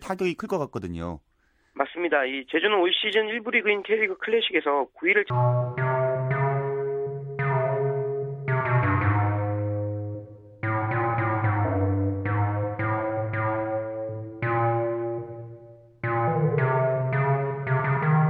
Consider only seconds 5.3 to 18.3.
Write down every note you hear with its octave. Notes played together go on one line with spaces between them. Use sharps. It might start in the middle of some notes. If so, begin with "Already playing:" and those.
Already playing: B2
C3
C#3
C#3
C3
C#3
C3
B2
G2
G#2
A2
A#2
A2
G#2
F#2
G2
G#2
A2
A2
A#2
A#2
E3
D#3
D3
C#3
C3
C#3
C3
C#3
D#3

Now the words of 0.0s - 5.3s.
타격이 클것 같거든요. 맞습니다. 이 제주는 올 시즌 1부 리그인 K리그 클래식에서 9위를